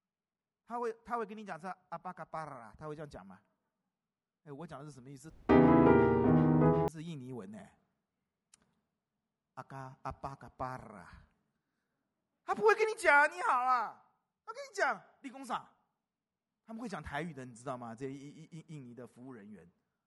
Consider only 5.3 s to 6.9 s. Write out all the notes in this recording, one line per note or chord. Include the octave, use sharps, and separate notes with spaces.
E2 C#3 E3 D#4 G4
E4 G#4
A#2 G4 A#4
E2 D#3
E3 G#4 B4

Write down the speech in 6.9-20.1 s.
是印尼文呢？阿嘎阿巴嘎巴拉，他不会跟你讲你好啊，他跟你讲立功赏，他们会讲台语的，你知道吗？这印印印印尼的服务人员，